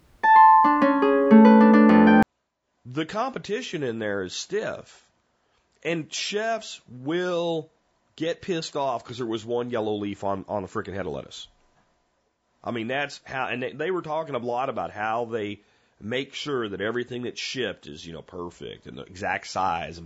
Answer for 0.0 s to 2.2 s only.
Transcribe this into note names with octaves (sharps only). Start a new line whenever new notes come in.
A5
C6
D4
C#4
G#4
A3
B4
D4
D4
F2
G5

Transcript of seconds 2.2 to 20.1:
the competition in there is stiff. And chefs will get pissed off because there was one yellow leaf on, on a freaking head of lettuce. I mean, that's how, and they, they were talking a lot about how they make sure that everything that's shipped is, you know, perfect and the exact size and